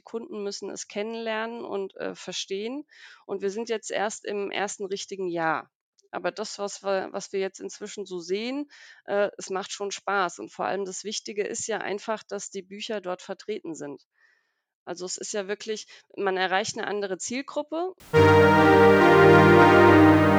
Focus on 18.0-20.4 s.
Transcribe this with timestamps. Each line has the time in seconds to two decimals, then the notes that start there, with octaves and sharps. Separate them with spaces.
18.13 G2 D#3 A#4
18.57 G4
18.99 F4
19.28 F4
19.57 D#4
19.86 G2 D#3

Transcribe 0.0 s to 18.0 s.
Kunden müssen es kennenlernen und äh, verstehen. Und wir sind jetzt erst im ersten richtigen Jahr. Aber das, was wir, was wir jetzt inzwischen so sehen, äh, es macht schon Spaß. Und vor allem das Wichtige ist ja einfach, dass die Bücher dort vertreten sind. Also es ist ja wirklich, man erreicht eine andere Zielgruppe.